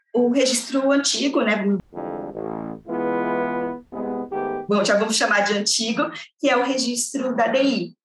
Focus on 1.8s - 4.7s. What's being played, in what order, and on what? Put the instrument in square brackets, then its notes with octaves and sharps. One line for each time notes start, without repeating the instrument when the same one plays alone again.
[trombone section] F2 D3 E3 G3 G#3
A1
C#2 E3 G#3 B3 E4 F4
C2 G#3 B3
G#2 D#3 A3 B3 G4